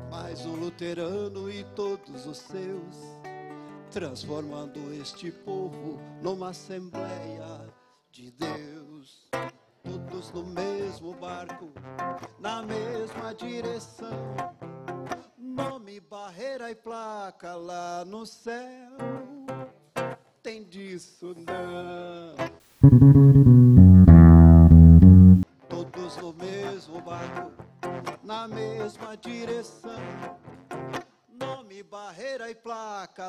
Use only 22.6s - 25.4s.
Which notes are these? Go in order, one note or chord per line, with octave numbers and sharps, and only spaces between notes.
C#3
B2
C#3
C#3
C#3
B2
F#2
E2
E2
F#2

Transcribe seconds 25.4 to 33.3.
todos no mesmo barco, na mesma direção. Nome, barreira e placa